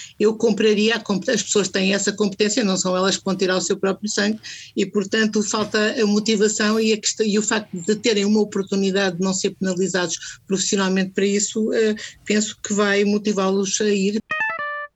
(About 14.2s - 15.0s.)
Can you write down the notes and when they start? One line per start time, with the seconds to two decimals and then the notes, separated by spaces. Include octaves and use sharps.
14.31 D#5
14.40 A5
14.50 E5
14.59 D5